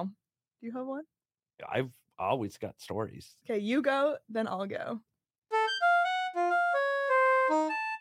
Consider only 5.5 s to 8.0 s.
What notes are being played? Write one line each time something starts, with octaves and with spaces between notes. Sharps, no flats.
A4
G6
F5
F#5
F4
F5
C#5
C5
D#4
A5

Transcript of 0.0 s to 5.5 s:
Do you have one? I've always got stories. Okay, you go, then I'll go.